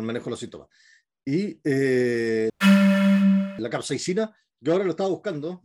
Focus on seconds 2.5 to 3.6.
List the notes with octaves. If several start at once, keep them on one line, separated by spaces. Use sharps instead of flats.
G3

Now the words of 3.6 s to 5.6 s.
la capsaicina, yo ahora lo estaba buscando